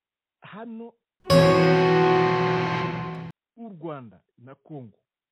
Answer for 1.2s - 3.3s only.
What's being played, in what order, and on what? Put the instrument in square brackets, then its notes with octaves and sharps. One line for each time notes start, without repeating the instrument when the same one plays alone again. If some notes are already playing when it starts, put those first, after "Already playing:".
[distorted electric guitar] B1 F3 [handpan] E3 C4 [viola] F#4 [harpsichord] C#5